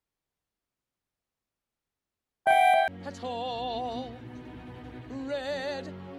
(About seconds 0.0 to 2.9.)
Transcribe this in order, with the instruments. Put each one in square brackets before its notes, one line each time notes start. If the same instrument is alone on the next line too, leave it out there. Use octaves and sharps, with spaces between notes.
[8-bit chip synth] E5 F#5 [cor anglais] G5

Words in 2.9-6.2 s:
at all. Red,